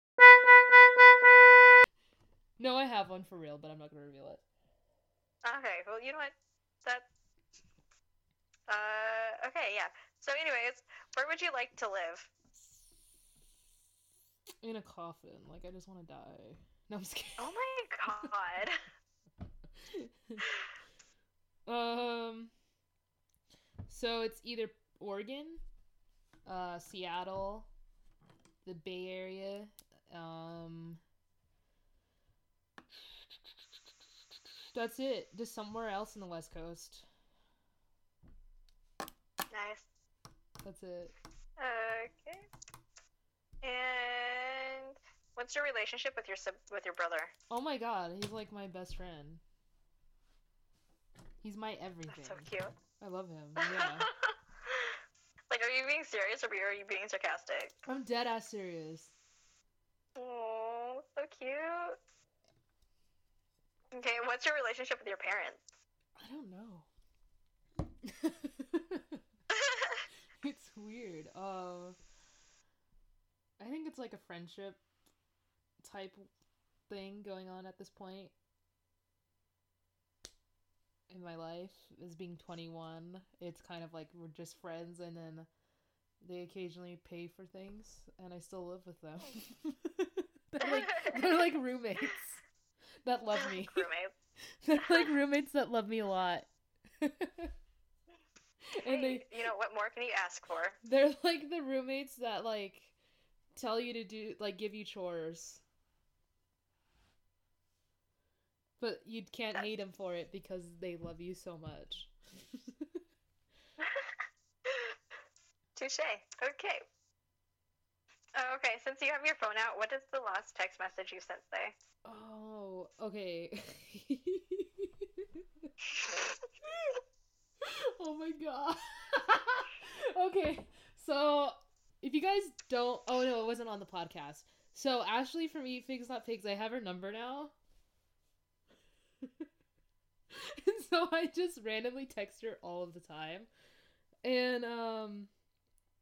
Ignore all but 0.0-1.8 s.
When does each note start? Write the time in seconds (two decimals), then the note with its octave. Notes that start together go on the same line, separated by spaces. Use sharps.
0.20 B4
0.46 B4
0.71 B4
0.98 B4
1.24 B4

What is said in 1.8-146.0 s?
no, I have one for real, but I'm not gonna reveal it. Okay, well, you know what? That. Uh, okay, yeah. So, anyways, where would you like to live? In a coffin, like I just want to die. No, I'm kidding. Oh my god. um, so it's either Oregon, uh, Seattle, the Bay Area, um. That's it. Just somewhere else in the West Coast. nice. That's it. Okay. And what's your relationship with your sib- with your brother? Oh my god, he's like my best friend. He's my everything. That's so cute. I love him. Yeah. like, are you being serious or are you being sarcastic? I'm dead ass serious. Oh, so cute. Okay, what's your relationship with your parents? I don't know. it's weird. Uh, I think it's like a friendship type thing going on at this point in my life as being 21 it's kind of like we're just friends and then they occasionally pay for things and i still live with them they're like they're like roommates that love me Roommates. they're like roommates that love me a lot and they you know, what more can you ask for? they're like the roommates that like tell you to do like give you chores. But you can't hate them for it because they love you so much. Touche. Okay. Oh, okay, since you have your phone out, what does the last text message you sent say? oh, okay. oh my god. okay, so if you guys don't, oh no, it wasn't on the podcast. So Ashley from Eat Figs Not Pigs, I have her number now. and so I just randomly text her all of the time. And um